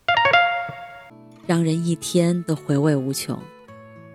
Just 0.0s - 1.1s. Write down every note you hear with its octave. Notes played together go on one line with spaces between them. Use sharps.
F5
A#5
C#5
F5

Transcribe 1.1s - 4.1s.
让人一天都回味无穷。”